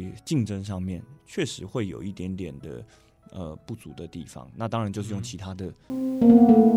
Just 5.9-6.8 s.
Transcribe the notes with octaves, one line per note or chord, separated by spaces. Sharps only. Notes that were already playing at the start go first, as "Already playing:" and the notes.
Already playing: C4
A#3
B3
A3